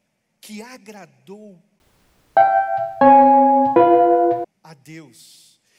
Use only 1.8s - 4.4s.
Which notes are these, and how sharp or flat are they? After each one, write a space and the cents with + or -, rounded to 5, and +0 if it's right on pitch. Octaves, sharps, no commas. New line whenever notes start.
E5 +40 G5 -10
C4 +0 C#5 -15 G#5 +0
F4 -25 B4 +0 F5 +0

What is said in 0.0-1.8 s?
que agradou